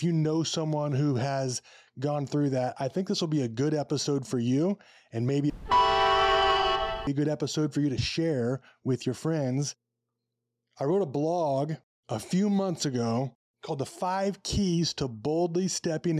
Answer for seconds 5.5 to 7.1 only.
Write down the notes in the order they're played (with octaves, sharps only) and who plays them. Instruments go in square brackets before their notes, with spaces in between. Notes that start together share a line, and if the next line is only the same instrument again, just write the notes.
[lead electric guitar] F#4 [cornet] G4 [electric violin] A4 E5 [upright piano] B5